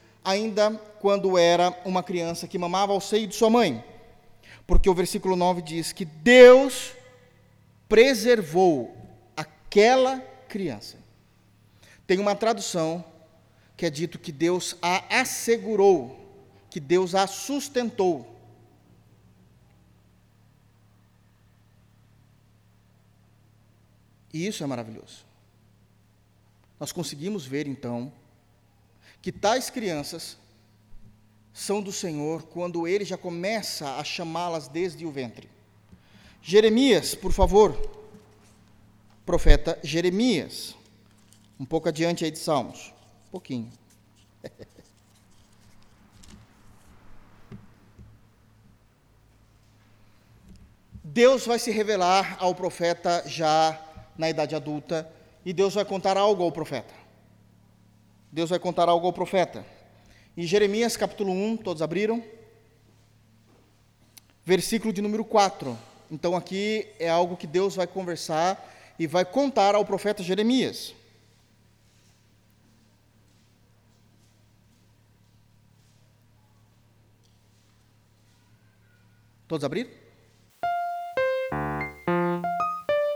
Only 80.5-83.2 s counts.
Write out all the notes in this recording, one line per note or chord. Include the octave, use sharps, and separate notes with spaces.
F5
C5
D2
C7
F3
F5
D#6
D5